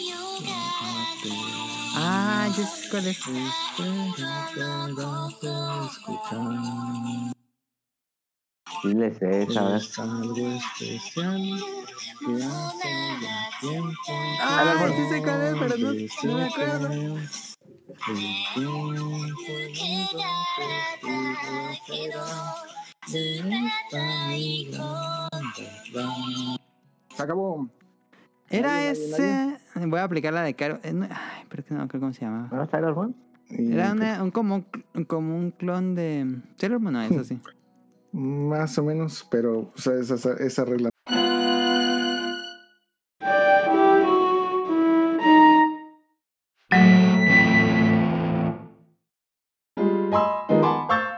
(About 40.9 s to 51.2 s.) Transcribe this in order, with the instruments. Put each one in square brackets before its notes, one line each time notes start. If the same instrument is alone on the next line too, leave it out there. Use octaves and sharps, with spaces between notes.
[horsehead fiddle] G#3 F4 [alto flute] B3 [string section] F#6
[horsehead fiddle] D5 G5
E4 G4
F#4
E4
D#4 A#5
[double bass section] A2 A3 [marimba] F#3 [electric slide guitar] G#3 F#4 [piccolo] B6
[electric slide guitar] E3 C4 F4
[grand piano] G3 G#3 F4
D#5 G#5 B5 C6 E6
D#3 F3 G#3 B3 D#4
F#5 G#5 A5 B5 C6 D6
C5 F5 C#6 E6 G6 A6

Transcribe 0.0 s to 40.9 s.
Ah, ya sé cuál es. Sí, le sé, ¿sabes? Es algo especial que hace ya tiempo. Ah, sí sé cuál es, pero no, no me acuerdo. El tiempo de esta mi gran verdad. Se acabó. Era Nadie, nadie, ese. Voy a aplicar la de Caro. eh, Ay, pero que no acuerdo cómo se llamaba. ¿No Sailor Moon? Era una- un, como, un- como un clon de. Sailor Moon, no, eso sí. Más o menos, pero o sea, esa, esa- regla